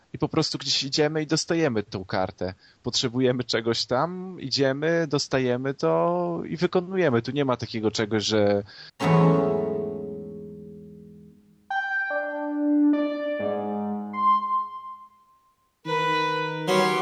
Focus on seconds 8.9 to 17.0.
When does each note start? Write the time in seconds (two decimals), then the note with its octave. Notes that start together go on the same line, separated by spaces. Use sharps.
9.00 E2 G#2 F#3 A3 C#4 A#5
11.70 G5
12.10 D4
12.93 D5
13.39 G#2
14.13 C6
15.86 D#3 A#4 B4
16.68 F#3 B3 C#4 G4 C6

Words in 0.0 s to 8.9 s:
i po prostu gdzieś idziemy i dostajemy tą kartę. Potrzebujemy czegoś tam, idziemy, dostajemy to i wykonujemy. Tu nie ma takiego czegoś, że